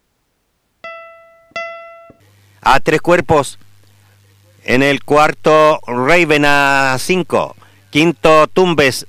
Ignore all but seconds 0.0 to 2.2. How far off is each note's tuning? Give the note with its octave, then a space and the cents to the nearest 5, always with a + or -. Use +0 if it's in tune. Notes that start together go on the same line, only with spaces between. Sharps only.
E5 +15
E5 +30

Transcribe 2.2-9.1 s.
a tres cuerpos. En el cuarto, Raven a 5. Quinto, Tumbes.